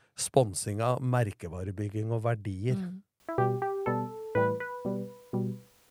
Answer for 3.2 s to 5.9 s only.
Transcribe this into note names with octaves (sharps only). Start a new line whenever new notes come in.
E4
B2 G3 G4
G4
B2 G3 A4
A2 E3 G3 B4
B4
B2 G3
B2 G3